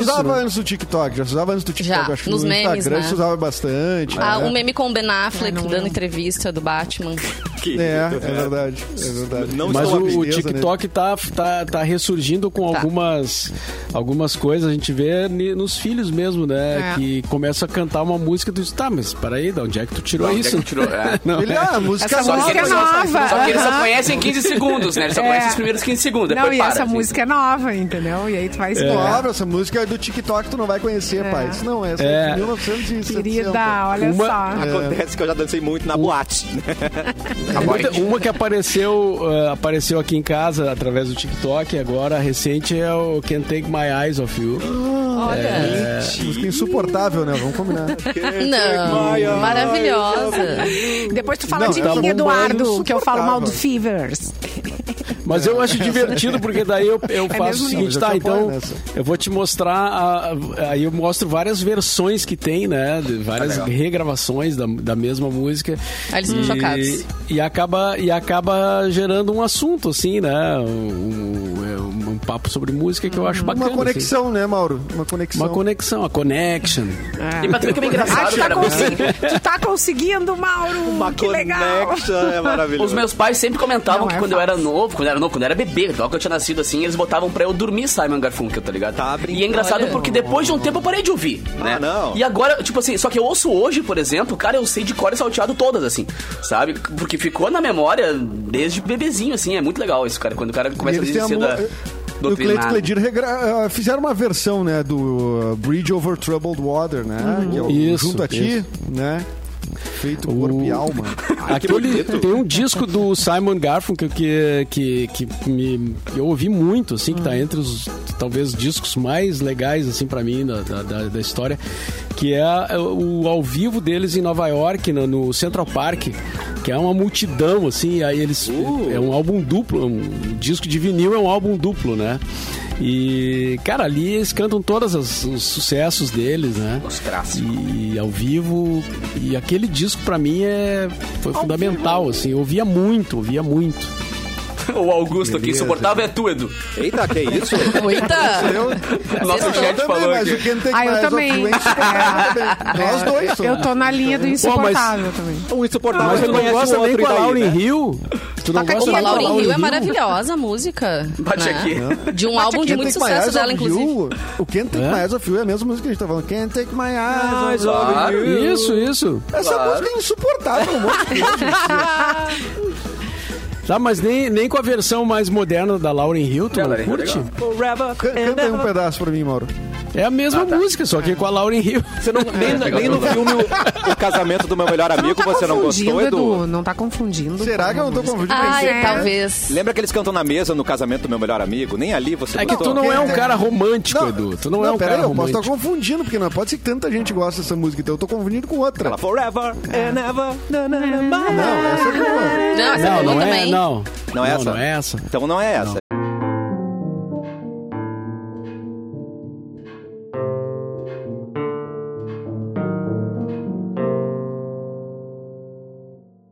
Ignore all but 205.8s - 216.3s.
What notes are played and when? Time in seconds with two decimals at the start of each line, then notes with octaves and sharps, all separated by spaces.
205.91 A#2 C4
206.21 A2 C4
206.51 F#3
206.81 D#3
207.11 D4
207.42 A#3
207.72 A2 D4
208.02 A#2
208.32 A#3
208.63 A#3
208.93 D3
209.23 D3
209.53 A3
209.83 A3
210.13 A2 C3
210.44 A3
210.75 F#4
211.05 A#2
211.35 D3 A3
211.65 A3
211.95 A2
212.26 A2
212.56 D#3 F#3
212.86 A2
213.17 A#3
213.47 F#3
213.77 C3 A#3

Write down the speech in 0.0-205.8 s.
usava né? antes do TikTok, já se usava antes do TikTok. Já, acho que nos no memes, Instagram né? se usava bastante. Ah, né? um meme com o Ben Affleck dando entrevista do Batman. É, é verdade, é verdade. Não Mas o, o TikTok tá, tá, tá ressurgindo com Tá. algumas, algumas coisas. A gente vê nos filhos mesmo, né? É. Que começa a cantar uma música tu diz, tá, mas peraí, de onde é que tu tirou Onde é isso? tirou? É. Não, Ele, ah, a música Essa música é nova. só que ele só aham. conhece em 15 segundos, né? Ele só É. conhece os primeiros 15 segundos. Não, e para, essa assim. música é nova, entendeu? E aí tu vai explicar. Nova, essa música é do TikTok, tu não vai conhecer, pai. Isso não, essa é, É. de 1960. Querida, olha Uma- só. Acontece que eu já dancei muito na boate. Uma, uma que apareceu, eh, apareceu aqui em casa através do TikTok, agora recente, é o Can't Take My Eyes Off You. Olha. Música insuportável, né? Vamos combinar. Não, maravilhosa. Depois tu fala Não, de tá mim, Eduardo, é que eu falo mal do. Fevers. Mas eu acho divertido, porque daí eu, eu faço mesmo o seguinte, tá, então eu vou te mostrar, a- a- aí eu mostro várias versões que tem, né, de várias regravações da, da mesma música. Aí eles E- chocados. E acaba, e acaba gerando um assunto, assim, né, um papo sobre música que eu acho bacana. Uma conexão, né, Mauro? Uma assim. conexão. Uma conexão, a connection. E pra tu ver que é bem Ah, engraçado, tu, tá cara. consegui- tu tá conseguindo, Mauro! Uma que legal! connection é maravilhoso. Os meus pais sempre comentavam Não que é quando eu era fácil. novo, quando eu era novo, quando eu era bebê, logo que eu tinha nascido assim, eles botavam pra eu dormir Simon Garfunkel, tá ligado? Tá e é engraçado Olha. porque depois de um tempo eu parei de ouvir, né? Ah, não. E agora, tipo assim, só que eu ouço hoje, por exemplo, cara, eu sei de cor e salteado todas, assim, sabe? Porque ficou na memória desde bebezinho, assim, é muito legal isso, cara, quando o cara começa a mu- da... O Cleito. Cledir regra- eh, fizeram uma versão, né, do uh, Bridge Over Troubled Water, né? Que é o Isso, Junto a Ti, né? Feito corpo e alma. Aquele, tem um disco do Simon Garfunkel que, que, que me, eu ouvi muito, assim, que tá entre os talvez discos mais legais, assim, para mim, da, da, da- história, que é o ao vivo deles em Nova York, no, no Central Park, que é uma multidão, assim, aí eles... É um álbum duplo, um disco de vinil é um álbum duplo, né? E, cara, ali eles cantam todos os, os sucessos deles, né? Os clássicos. E ao vivo. E aquele disco pra mim é, foi fundamental, assim. Eu ouvia muito, ouvia muito. O Augusto aqui, insuportável é tu, Edu. Eita, que isso? Eita! Nosso chat também, falou mas aqui. o Quem Take Ah, eu também. É. Nós dois. Eu tô na linha do insuportável também. Um insuportável Mas tu não gosta o nem outro com a Lauren né? Hill? Tu não gosta a nem com Lauryn Hill é maravilhosa a música. Bate né? aqui. De um álbum de Can't muito Take My sucesso Eyes dela, Off inclusive. You. O Can't Take É? My Eyes Off You é a mesma música que a gente tá falando. Can't Take My Eyes Off. You. Isso, isso. Essa música é insuportável. Um monte de. Tá, mas nem, nem com a versão mais moderna da Lauren Hill, tu É, Hill é curte? Canta aí um pedaço pra mim, Mauro. É a mesma música, só que com a Lauren Hill. Você não, nem, nem no filme o, o Casamento do Meu Melhor Amigo tá você não gostou, Edu? Não tá confundindo. Será que eu não tô confundindo? Ai, é. talvez. Lembra que eles cantam na mesa no Casamento do Meu Melhor Amigo? Nem ali você É que gostou? tu não é um Não, cara romântico, Edu. Tu não, é um cara aí, eu posso romântico. estar confundindo, porque não pode ser que tanta gente gosta dessa música, então eu tô confundindo com outra. Ela forever and ever. na, na, na, na. Não, essa é boa. Não, essa Não, é não é, também. não. Não é essa? Não é essa. Então não é essa,